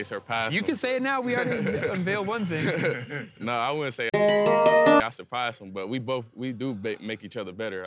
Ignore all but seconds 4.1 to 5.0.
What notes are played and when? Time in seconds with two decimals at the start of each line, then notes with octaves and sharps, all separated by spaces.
4.14 G#3
4.28 B5
4.46 A#3
4.66 D#5
4.86 D4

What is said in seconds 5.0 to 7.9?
I surpassed him, but we both we do ba- make each other better.